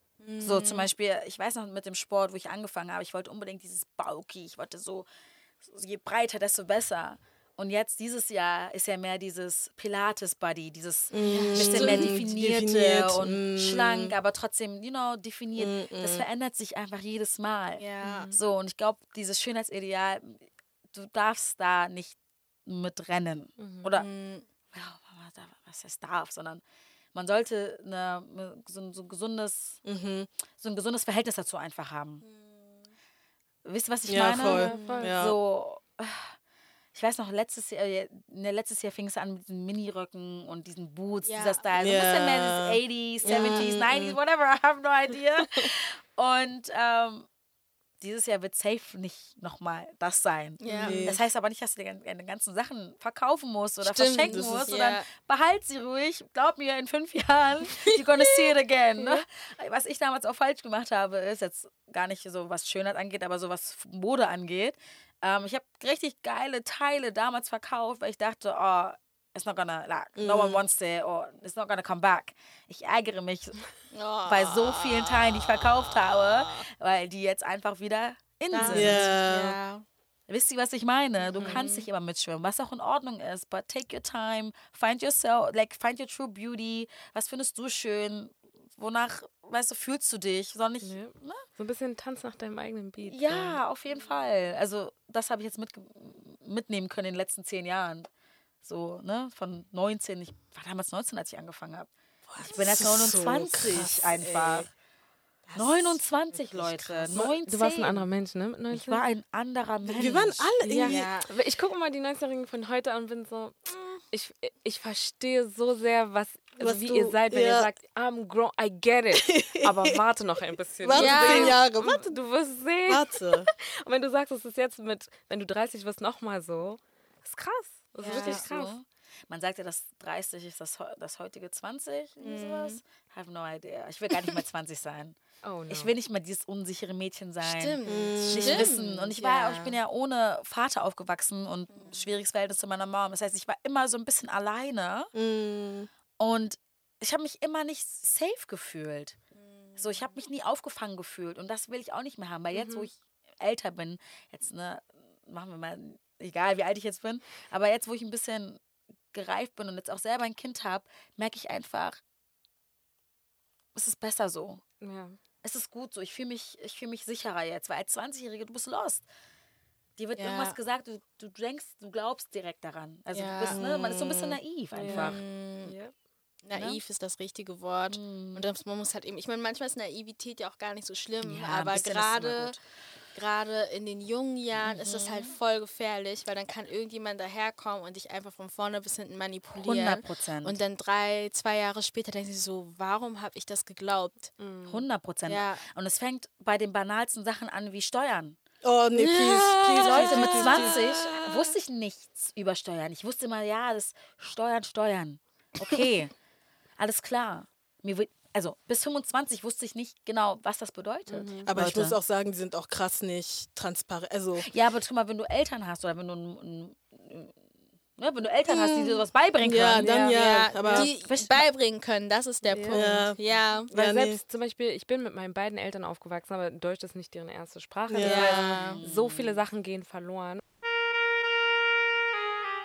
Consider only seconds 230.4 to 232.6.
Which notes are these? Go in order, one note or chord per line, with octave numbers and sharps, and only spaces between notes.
A#4
A#4
A#4
G#4
G4